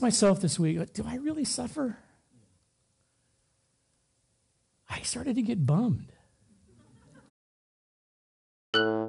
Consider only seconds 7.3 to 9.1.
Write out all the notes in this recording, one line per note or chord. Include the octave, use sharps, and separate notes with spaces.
A2 A4 F#6 F#7